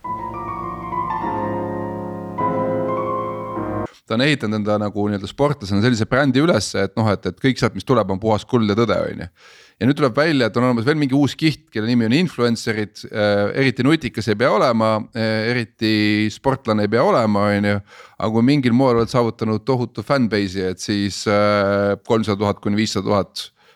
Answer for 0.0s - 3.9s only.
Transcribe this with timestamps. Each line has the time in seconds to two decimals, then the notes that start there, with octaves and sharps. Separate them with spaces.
0.04 A#1 A2 F3 B5
0.19 A#5
0.34 D6
0.48 C#6
0.63 C6
0.82 C6
0.92 B5
1.10 A5
1.21 G#2 F3 G#3 C#4 A#5
2.38 A2 E3 G#3 C4 F4 B5
2.88 C6
2.97 C#6
3.55 A#1 G#2 F3 A#3 D#4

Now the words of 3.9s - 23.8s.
ta on ehitanud enda nagu nii-öelda sportlasena sellise brändi ülesse, et noh, et, et kõik sealt, mis tuleb, on puhas kuld ja tõde, on ju ja nüüd tuleb välja, et on olemas veel mingi uus kiht, kelle nimi on influencer'id äh,, eriti nutikas ei pea olema äh,, eriti sportlane ei pea olema, on ju. aga kui mingil moel oled saavutanud tohutu fanbase'i, et siis äh, kolmsada tuhat kuni viissada tuhat